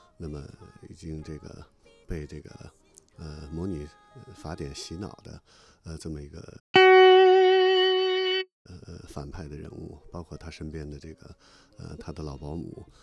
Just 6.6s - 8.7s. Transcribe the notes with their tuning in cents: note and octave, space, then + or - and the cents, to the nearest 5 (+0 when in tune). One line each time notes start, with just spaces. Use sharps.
F#4 +20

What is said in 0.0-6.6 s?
那么已经这个被这个呃魔女法典洗脑的，呃，这么一个